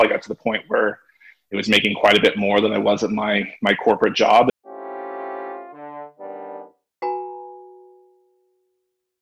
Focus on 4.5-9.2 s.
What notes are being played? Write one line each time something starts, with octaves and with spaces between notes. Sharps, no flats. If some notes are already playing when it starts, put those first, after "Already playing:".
A3 C4 C#4 E4 F4 G4
D3
A1 D#3 G3 B3 D4
F#4 B4 G#5 A#5 B5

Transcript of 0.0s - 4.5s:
I got to the point where it was making quite a bit more than i was at my my corporate job